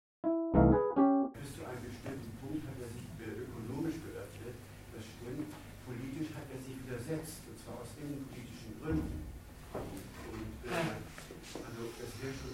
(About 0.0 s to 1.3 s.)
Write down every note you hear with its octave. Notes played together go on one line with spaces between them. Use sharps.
E4
C2 E3 A3 D#4 E5 F5
G#4 B4
C#4 G4